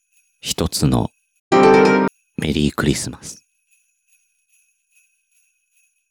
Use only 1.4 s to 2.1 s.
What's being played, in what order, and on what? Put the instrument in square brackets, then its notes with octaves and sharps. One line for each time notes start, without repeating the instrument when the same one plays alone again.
[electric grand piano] D3 G3 C4 D#4 [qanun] G4
[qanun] A4
A#4
A#4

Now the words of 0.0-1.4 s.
一つの